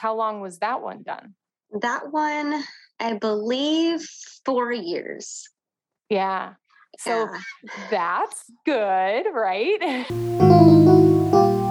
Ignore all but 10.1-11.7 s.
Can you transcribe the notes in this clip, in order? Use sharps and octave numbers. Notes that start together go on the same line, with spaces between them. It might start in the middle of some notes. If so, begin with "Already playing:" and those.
Already playing: A#2 F4
G#2 D#3 G#3 F#4
F4
E4
D#4 F4
E4 F#4
A#2 G3 F4 G4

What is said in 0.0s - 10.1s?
How long was that one done? That one, I believe four years. Yeah. So yeah. that's good, right?